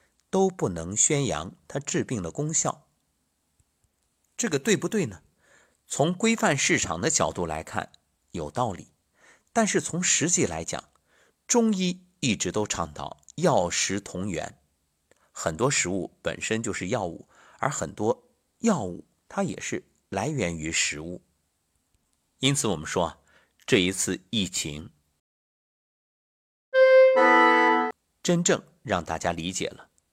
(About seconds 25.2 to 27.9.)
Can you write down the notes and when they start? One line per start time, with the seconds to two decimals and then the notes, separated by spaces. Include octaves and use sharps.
26.74 C5
27.16 B3 E4 A4 B5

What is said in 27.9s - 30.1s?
真正让大家理解了，